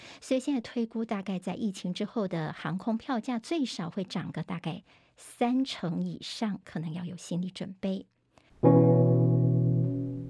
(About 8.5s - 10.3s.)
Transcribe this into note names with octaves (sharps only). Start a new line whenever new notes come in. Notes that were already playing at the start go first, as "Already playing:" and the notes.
B2 E3 C#4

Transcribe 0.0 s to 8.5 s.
所以现在推估，大概在疫情之后的航空票价最少会涨个大概三成以上，可能要有心理准备。